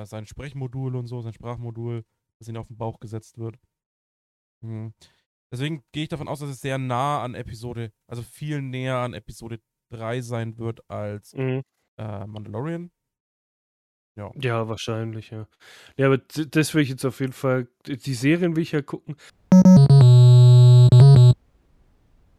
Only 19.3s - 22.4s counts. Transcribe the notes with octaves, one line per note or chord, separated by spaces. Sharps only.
F#3
F#3
C#3
C#3
B2
B2
C#3
B2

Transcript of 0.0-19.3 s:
äh, sein Sprechmodul und so, sein Sprachmodul, das ihm auf den Bauch gesetzt wird. Mhm. Deswegen gehe ich davon aus, dass es sehr nah an Episode, also viel näher an Episode 3 sein wird als mhm. äh, Mandalorian. Ja. ja, wahrscheinlich, ja. Ja, aber das will ich jetzt auf jeden Fall, die Serien will ich ja gucken.